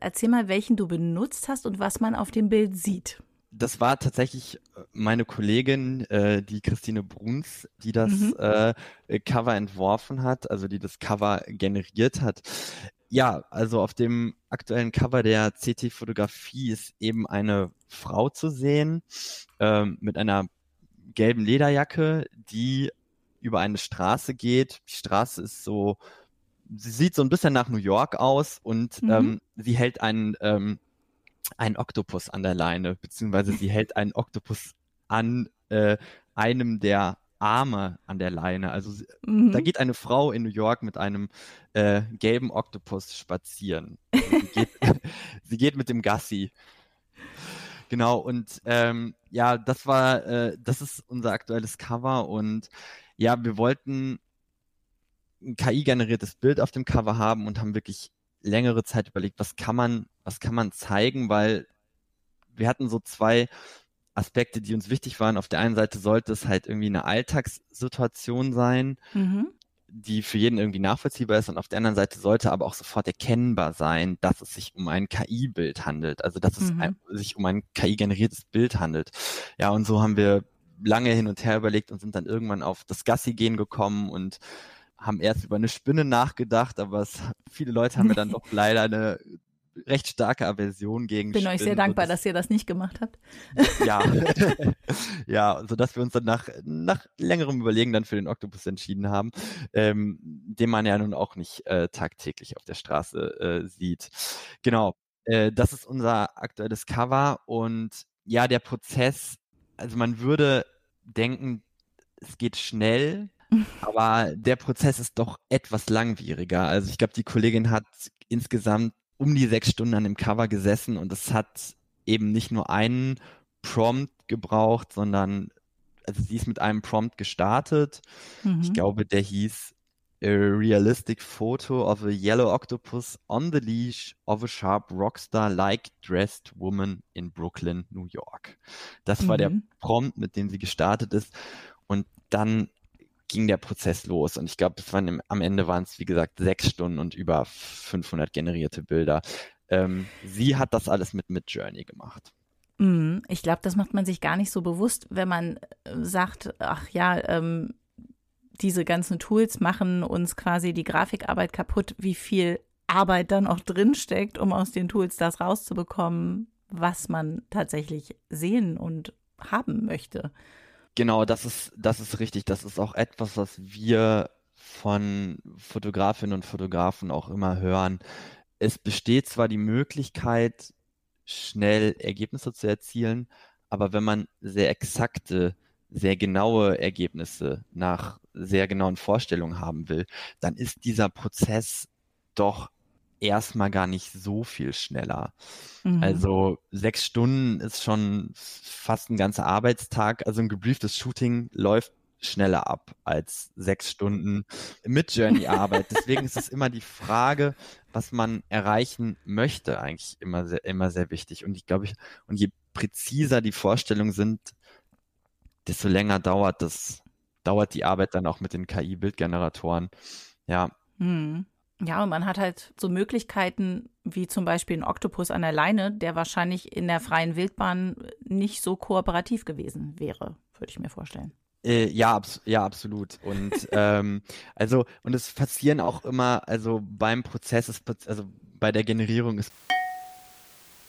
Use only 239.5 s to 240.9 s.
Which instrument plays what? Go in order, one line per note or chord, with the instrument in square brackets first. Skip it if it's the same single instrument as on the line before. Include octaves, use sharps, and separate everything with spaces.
[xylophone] F#5 A#6 G7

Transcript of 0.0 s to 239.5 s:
Erzähl mal, welchen du benutzt hast und was man auf dem Bild sieht. Das war tatsächlich äh, meine Kollegin, äh, die Christine Bruns, die das mhm. äh, Cover entworfen hat, also die das Cover generiert hat. Ja, also auf dem aktuellen Cover der CT-Fotografie ist eben eine Frau zu sehen ähm, mit einer gelben Lederjacke, die über eine Straße geht. Die Straße ist so sie sieht so ein bisschen nach New York aus und mhm. ähm, sie hält einen, ähm, einen Oktopus an der Leine, beziehungsweise sie hält einen Oktopus an äh, einem der Arme an der Leine. Also mhm. da geht eine Frau in New York mit einem äh, gelben Oktopus spazieren. Also sie, geht, sie geht mit dem Gassi. Genau, und ähm, ja, das war, äh, das ist unser aktuelles Cover und ja, wir wollten ein KI-generiertes Bild auf dem Cover haben und haben wirklich längere Zeit überlegt, was kann man, was kann man zeigen, weil wir hatten so zwei Aspekte, die uns wichtig waren. Auf der einen Seite sollte es halt irgendwie eine Alltagssituation sein, mhm. die für jeden irgendwie nachvollziehbar ist und auf der anderen Seite sollte aber auch sofort erkennbar sein, dass es sich um ein KI-Bild handelt, also dass es mhm. ein, sich um ein KI-generiertes Bild handelt. Ja, und so haben wir lange hin und her überlegt und sind dann irgendwann auf das Gassi-Gehen gekommen und haben erst über eine Spinne nachgedacht, aber es, viele Leute haben mir dann doch leider eine recht starke Aversion gegen Bin Spinnen, euch sehr dankbar, dass ihr das nicht gemacht habt. Ja, ja, so dass wir uns dann nach, nach längerem Überlegen dann für den Oktopus entschieden haben, ähm, den man ja nun auch nicht äh, tagtäglich auf der Straße äh, sieht. Genau, äh, das ist unser aktuelles Cover und ja, der Prozess, also man würde denken, es geht schnell, aber der Prozess ist doch etwas langwieriger. Also ich glaube, die Kollegin hat insgesamt um die sechs Stunden an dem Cover gesessen und es hat eben nicht nur einen Prompt gebraucht, sondern also sie ist mit einem Prompt gestartet. Mhm. Ich glaube, der hieß A realistic photo of a yellow octopus on the leash of a sharp rockstar-like dressed woman in Brooklyn, New York. Das mhm. war der mhm. Prompt, mit dem sie gestartet ist. Und dann ging der Prozess los. Und ich glaube, am Ende waren es, wie gesagt, sechs Stunden und über 500 generierte Bilder. Ähm, sie hat das alles mit Midjourney gemacht. Mhm. Ich glaube, das macht man sich gar nicht so bewusst, wenn man äh, sagt, ach ja, ähm, diese ganzen Tools machen uns quasi die Grafikarbeit kaputt, wie viel Arbeit dann auch drinsteckt, um aus den Tools das rauszubekommen, was man tatsächlich sehen und haben möchte. Genau, das ist, das ist richtig. Das ist auch etwas, was wir von Fotografinnen und Fotografen auch immer hören. Es besteht zwar die Möglichkeit, schnell Ergebnisse zu erzielen, aber wenn man sehr exakte, sehr genaue Ergebnisse nach sehr genauen Vorstellungen haben will, dann ist dieser Prozess doch erstmal gar nicht so viel schneller. Mhm. Also sechs Stunden ist schon fast ein ganzer Arbeitstag. Also ein gebrieftes Shooting läuft schneller ab als sechs Stunden mit Journey-Arbeit. Deswegen ist es immer die Frage, was man erreichen möchte, eigentlich immer sehr, immer sehr wichtig. Und ich glaube, ich, und je präziser die Vorstellungen sind, desto länger dauert das, dauert die Arbeit dann auch mit den KI-Bildgeneratoren. Ja. Hm. Ja, und man hat halt so Möglichkeiten wie zum Beispiel ein Oktopus an der Leine, der wahrscheinlich in der freien Wildbahn nicht so kooperativ gewesen wäre, würde ich mir vorstellen. Äh, ja, abs ja, absolut. Und ähm, also und es passieren auch immer, also beim Prozess ist also bei der Generierung es